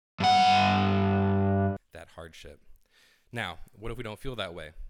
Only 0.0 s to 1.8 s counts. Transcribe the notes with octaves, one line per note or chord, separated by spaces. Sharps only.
G2 F#5